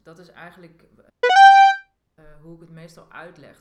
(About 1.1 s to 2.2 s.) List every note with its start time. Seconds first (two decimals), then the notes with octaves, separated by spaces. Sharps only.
1.23 B4
1.29 F#5
1.36 G5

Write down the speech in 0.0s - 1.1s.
Dat is eigenlijk